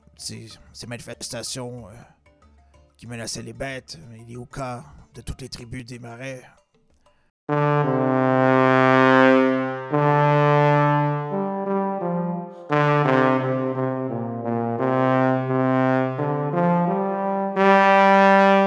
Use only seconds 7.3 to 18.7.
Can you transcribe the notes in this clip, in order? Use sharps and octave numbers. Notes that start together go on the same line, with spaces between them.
D3
C3
D3
G3
G3
F3
D3
C3
C3
C3
A#2
A#2
C3
C3
D3
F3
G3
G3